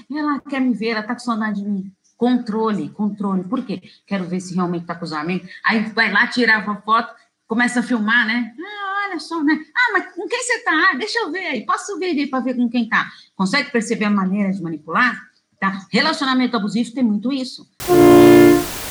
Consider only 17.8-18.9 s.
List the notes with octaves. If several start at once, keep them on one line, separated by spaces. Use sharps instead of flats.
A#2 D3 F4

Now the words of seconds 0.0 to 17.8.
Ela quer me ver, ela tá com saudade de mim. Controle, controle. Por quê? Quero ver se realmente está com os amigos. Aí vai lá, tirava a foto, começa a filmar, né? Ah, olha só, né? Ah, mas com quem você está? Ah, deixa eu ver aí. Posso ver aí para ver com quem está? Consegue perceber a maneira de manipular? Tá? Relacionamento abusivo tem muito isso.